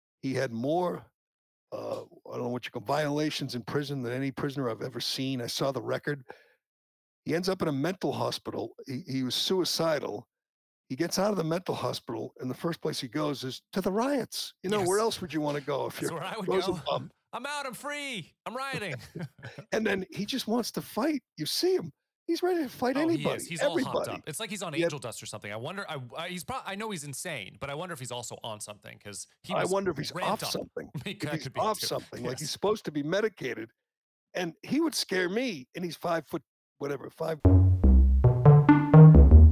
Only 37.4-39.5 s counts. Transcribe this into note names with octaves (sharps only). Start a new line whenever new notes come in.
F#2
C2
B2
D3
D4
D#3
C#2
D#2